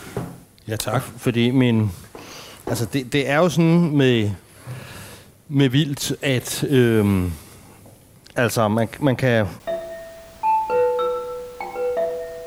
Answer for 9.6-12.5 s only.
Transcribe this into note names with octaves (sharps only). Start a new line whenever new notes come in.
E5
A5
B4
E6
G5
B4
E5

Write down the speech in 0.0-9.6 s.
Ja, tak. Fordi min... Altså, det, det er jo sådan med, med vildt, at... Øhm, altså, man, man kan...